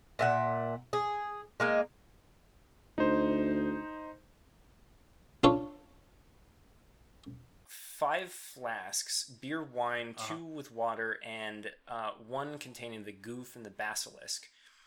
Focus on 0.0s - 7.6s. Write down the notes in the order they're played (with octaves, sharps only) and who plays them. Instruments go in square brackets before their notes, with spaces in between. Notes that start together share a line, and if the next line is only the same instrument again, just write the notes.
[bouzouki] A#2 E5 F#5
G#4
G#3 A#3 D#4
[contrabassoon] D2 [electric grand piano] D#4 C5
[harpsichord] D4 F4 A4 C#5